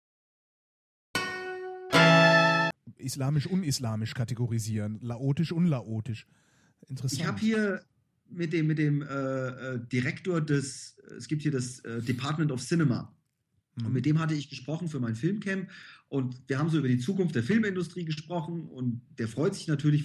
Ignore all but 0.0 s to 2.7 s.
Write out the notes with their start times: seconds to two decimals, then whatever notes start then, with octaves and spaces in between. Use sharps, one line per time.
1.15 F#4
1.93 C#3 E3 E5 F5 G#5 A5